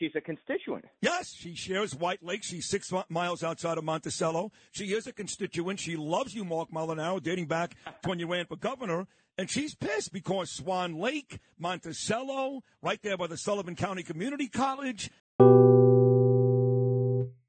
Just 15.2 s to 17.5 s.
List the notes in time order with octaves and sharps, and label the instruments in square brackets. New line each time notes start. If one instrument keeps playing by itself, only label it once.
[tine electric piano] B2 G4 B4